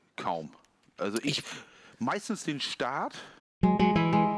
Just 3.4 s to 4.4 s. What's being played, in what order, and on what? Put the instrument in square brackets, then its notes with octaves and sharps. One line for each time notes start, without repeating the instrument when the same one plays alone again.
[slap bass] F#3 [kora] G#3
[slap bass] F#3 [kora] G#3
[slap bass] E3 [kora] E4
[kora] G#3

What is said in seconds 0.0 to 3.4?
Kaum. Also ich, meistens den Start